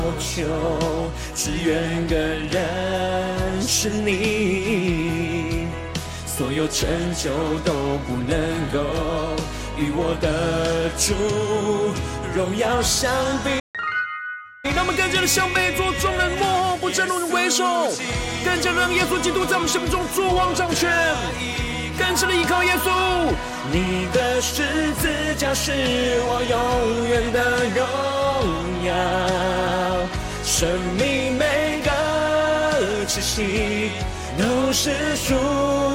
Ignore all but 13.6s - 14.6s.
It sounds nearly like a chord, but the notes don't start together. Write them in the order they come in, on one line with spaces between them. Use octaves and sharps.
A#6 F6 D#6 C7 F#6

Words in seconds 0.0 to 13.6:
求，只愿更认识你。所有成就都不能够与我的主荣耀相比。